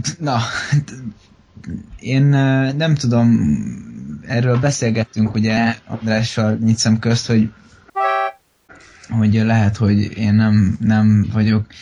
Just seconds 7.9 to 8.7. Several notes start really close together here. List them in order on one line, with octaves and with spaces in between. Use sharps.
G4 E5 C#5 G5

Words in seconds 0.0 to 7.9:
na, én nem tudom, erről beszélgettünk ugye Andrással nyitszem közt, hogy